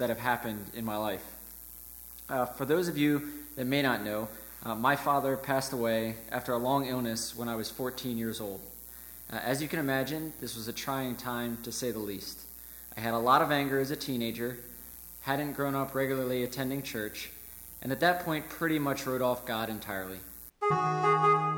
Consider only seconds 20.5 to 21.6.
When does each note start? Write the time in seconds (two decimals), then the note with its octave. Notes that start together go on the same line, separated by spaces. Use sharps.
20.62 G#4
20.70 D#3 F#4
21.03 G#4
21.23 G#4